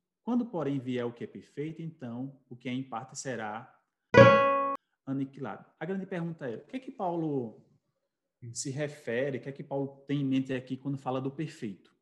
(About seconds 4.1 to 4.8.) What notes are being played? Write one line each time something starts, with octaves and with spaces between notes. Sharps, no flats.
C#4 B4 C#5